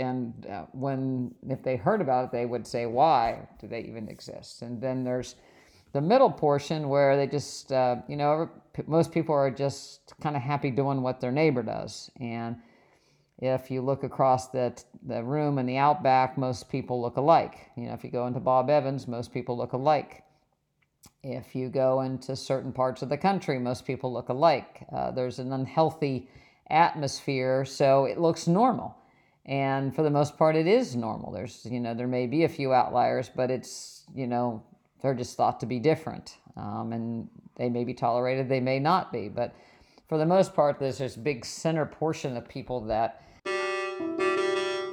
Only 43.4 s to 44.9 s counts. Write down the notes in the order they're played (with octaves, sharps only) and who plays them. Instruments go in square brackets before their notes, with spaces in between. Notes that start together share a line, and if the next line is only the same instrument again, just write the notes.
[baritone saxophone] G3 [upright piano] F#4
[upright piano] E4
[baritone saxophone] G3 [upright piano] F#4
[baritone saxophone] G3 [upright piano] G4
[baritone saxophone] G3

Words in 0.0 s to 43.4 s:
And uh, when if they heard about it, they would say, "Why do they even exist?" And then there's the middle portion where they just, uh, you know, most people are just kind of happy doing what their neighbor does. And if you look across the, the room in the outback, most people look alike. You know, if you go into Bob Evans, most people look alike. If you go into certain parts of the country, most people look alike. Uh, there's an unhealthy atmosphere, so it looks normal. And for the most part, it is normal. There's, you know, there may be a few outliers, but it's, you know, they're just thought to be different. Um, and they may be tolerated, they may not be. But for the most part, there's this big center portion of people that